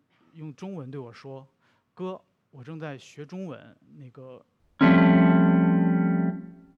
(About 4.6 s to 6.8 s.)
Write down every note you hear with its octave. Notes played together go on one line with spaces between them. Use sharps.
F3 G3 A3 C4 C#4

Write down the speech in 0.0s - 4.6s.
用中文对我说：“哥，我正在学中文，那个